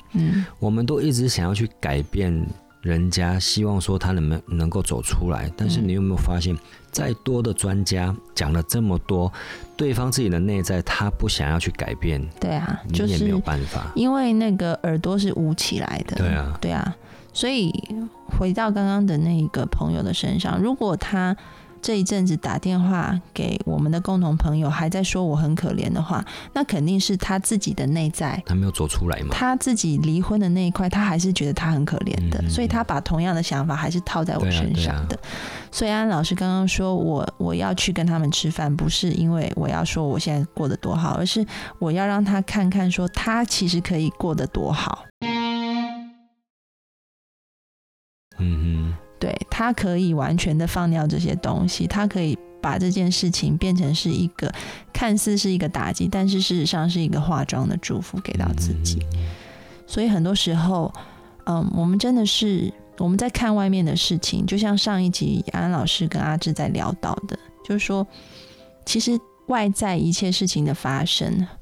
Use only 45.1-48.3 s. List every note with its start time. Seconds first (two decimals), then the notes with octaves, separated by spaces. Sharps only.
45.22 A#3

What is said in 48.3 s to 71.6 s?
嗯嗯对他可以完全的放掉这些东西，他可以把这件事情变成是一个看似是一个打击，但是事实上是一个化妆的祝福给到，自己。嗯所以很多时候，嗯，我们真的是我们在看外面的事情，就像上一集安安老师跟阿志在聊到的，就是说，其实外在一切事情的发生。